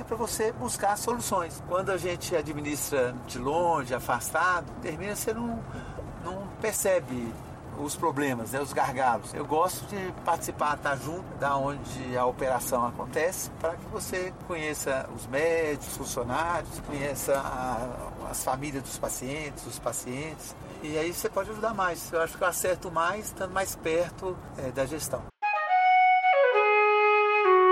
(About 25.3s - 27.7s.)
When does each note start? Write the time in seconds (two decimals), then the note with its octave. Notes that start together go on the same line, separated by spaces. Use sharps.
25.42 G#5
25.54 D#5
25.68 F#5
26.22 F#5
26.33 C#5
26.43 B4
26.53 G#4
27.45 F#4